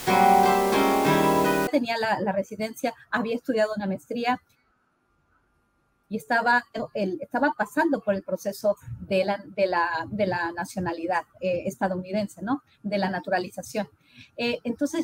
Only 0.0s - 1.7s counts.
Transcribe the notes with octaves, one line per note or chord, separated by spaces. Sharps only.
F#3 G3 A#3 C4
G4 C5 E5
G#3 A#3 C4 C#4 F4
D#3 G3 E4
B4 D#5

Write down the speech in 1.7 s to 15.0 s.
tenía la, la residencia, había estudiado una maestría y estaba, estaba pasando por el proceso de la nacionalidad eh, estadounidense, ¿no? De la naturalización. Eh, entonces